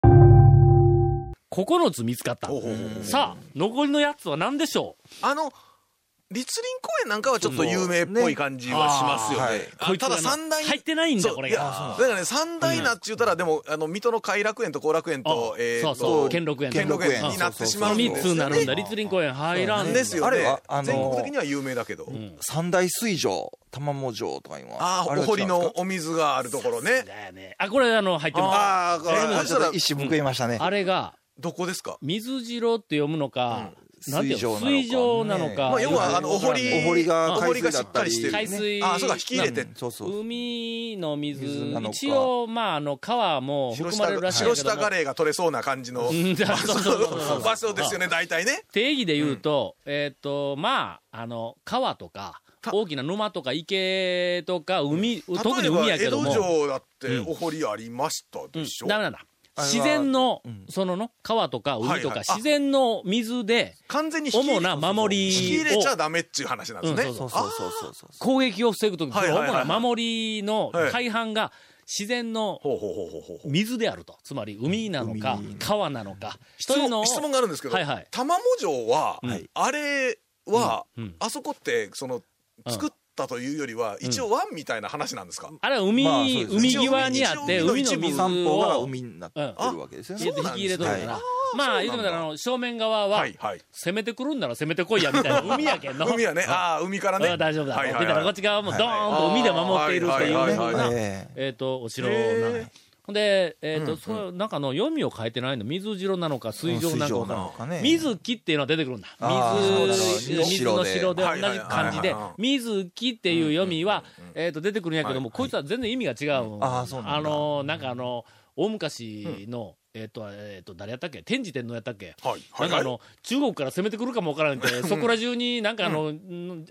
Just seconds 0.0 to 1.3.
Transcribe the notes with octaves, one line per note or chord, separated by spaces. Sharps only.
A#1 G#2 C#3 F4 G5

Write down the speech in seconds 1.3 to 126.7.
9つ見つかった。さあ、残りのやつは何でしょあの、立林公園なんかはちょっと有名っぽい感じはしますよね。こいただ三大に入ってないんだこれがいやだからね、三大なっちゅうたら、でも、あの、水戸の偕楽園と後楽園とあ、えーそうそうと兼六園兼六園になってしうその3まうんですよつになるんだ。ね。立林公園入らんですよねあれは。あの全国的には有名だけど。三大水上、玉藻城とかいうのは。ああ、お堀のお水があるところね。だよね。あ、これあの、入ってます。ああ、これちょっと一瞬報いましたね。あれが、どこですか？水白って読むのか、なんていうの？水水上なのか上なのか。まあ、要は、あの、お堀、お堀がお堀がしっかりしてる。海水。あ、そうか、引き入れて。そうそう。海の水、水なのか一応、まあ、あの、川も含まれるらしいんだけども白下ガレーが取れそうな感じのうんそうそうそうそう場所ですよね、大体ね。定義で言うと、えっ、と、まあ、あの、川とか、大きな沼とか池とか海、特に海やけども。例えば江戸城だってうんお堀ありましたでしょ、ダメなんだ。自然のうん、そのの、川とか海とか自然の水で完全に主な守りを引き入れちゃダメっていう話なんですね。うんそうそうそう。攻撃を防ぐとき、主な守りのはい。大半が自然の。水であると。つまり海なのか海、川なのか。質問質問があるんですけど、はいはい。玉藻城は、はいあれは、あそこって、その、作ったというよりは、一応湾みたいな話なんですか、あれは海、まあ海際にあって、海の水散歩がを海になってるわけですよね。入れて引き入れとるからはい。まあ、言うてみたら、あの、正面側は。攻めてくるんなら攻めてこいや、みたいな海やけんの。海はね、ああ、海からね。うん大丈夫だ。はいはいみたいな、こっち側もドーンと海で守っているというえええっと、お城な。ほんで、えっと、そう、なん。かの読みを変えてないの。水白なのか、水上なの水上なのかか。ね。水木っていうのは出てくるんだ。水、そう水の白で。同じはいはいはい漢字で。はいはい、水木っていう読みは、えっと、出てくるんやけども、こいつは全然意味が違う。うなんだ。あの、なんかあの、大昔の、えっと、えっと、誰やったっけ？天智天皇やったっけ？はいはない。んかあの、中国から攻めてくるかもわからんって、そこら中になんかあの、ん。